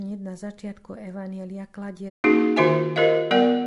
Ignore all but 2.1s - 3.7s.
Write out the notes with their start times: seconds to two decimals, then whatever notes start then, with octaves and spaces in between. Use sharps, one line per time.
2.24 A#3 C#4 D#4 E4 F#4 G#4
2.56 D#3 F4 F#4 C5 E5 G#5
2.96 F4 G4 A#4 C5 D#5 F5
3.31 G3 B3 A#4 D5 F#5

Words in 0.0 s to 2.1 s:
hneď na začiatku Evanielia kladie